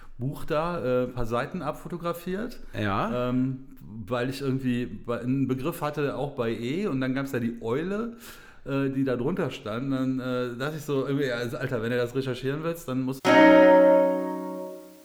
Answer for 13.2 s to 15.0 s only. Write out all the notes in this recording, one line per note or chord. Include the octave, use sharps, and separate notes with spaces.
F#3 C#4 D#4